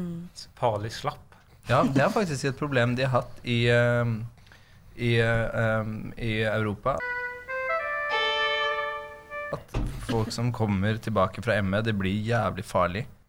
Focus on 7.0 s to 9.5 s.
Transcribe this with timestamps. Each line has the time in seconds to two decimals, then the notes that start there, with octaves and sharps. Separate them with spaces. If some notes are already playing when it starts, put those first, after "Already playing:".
Already playing: B4
7.49 C5
7.69 E5
7.79 D5
8.10 A4
9.31 D5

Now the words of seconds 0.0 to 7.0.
Farlig slapp. Ja, det er faktisk et problem de har hatt i, ehm, i, um, i Europa.